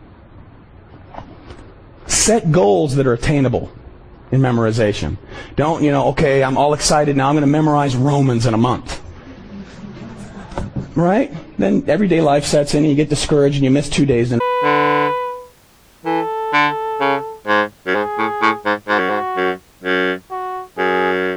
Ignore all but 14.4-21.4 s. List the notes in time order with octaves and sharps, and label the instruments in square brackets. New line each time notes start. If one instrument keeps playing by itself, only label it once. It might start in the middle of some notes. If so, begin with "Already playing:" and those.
Already playing: [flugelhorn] B4
[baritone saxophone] D3
[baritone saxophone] E3 [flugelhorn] A4
[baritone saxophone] D3
C#3
G#2
F#2
[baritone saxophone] G#2 [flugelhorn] G#4
[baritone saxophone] A2
A2
G#2
[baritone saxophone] G#2 [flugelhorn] F#4
[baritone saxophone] F#2
G#2
F#2
F#2
[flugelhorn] F#4
[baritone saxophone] F#2 [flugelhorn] G#4